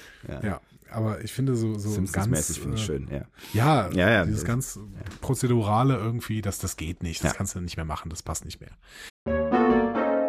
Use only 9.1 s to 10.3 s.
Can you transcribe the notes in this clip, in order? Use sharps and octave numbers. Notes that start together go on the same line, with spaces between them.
D#2 C#5
A#3 B3 F4 F#4 A4
G1 A#3 D5
A#3 C#4 D#4 A4 C5 D#5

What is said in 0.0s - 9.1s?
Ja, aber ich finde so, so ganz, Simpsons-mäßig finde ich äh, schön, ja. Ja, Ja, ja. dieses ganz prozedurale irgendwie, das, das geht nicht. Das Ja. kannst du nicht mehr machen. Das passt nicht mehr.